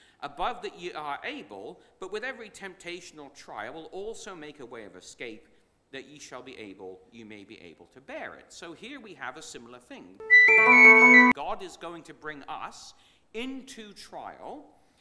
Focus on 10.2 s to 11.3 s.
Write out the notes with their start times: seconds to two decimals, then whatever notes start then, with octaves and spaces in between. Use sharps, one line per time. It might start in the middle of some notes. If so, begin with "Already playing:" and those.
Already playing: A4
10.31 B6
10.48 A4 D7
10.57 A3
10.66 B3 D7
10.72 C#7
10.84 A3
10.96 C#7
11.01 B3
11.14 B6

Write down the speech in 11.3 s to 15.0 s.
God is going to bring us into trial,